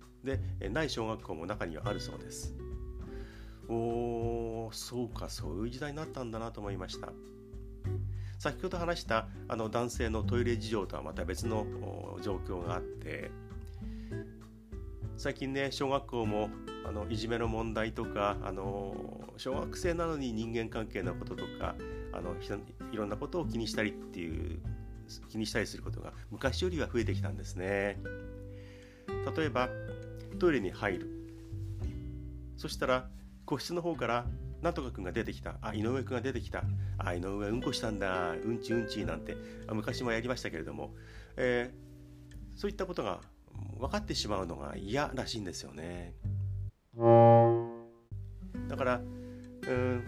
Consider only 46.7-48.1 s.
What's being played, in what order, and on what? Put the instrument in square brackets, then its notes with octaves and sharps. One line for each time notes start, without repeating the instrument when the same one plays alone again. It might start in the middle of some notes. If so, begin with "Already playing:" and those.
[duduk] A#2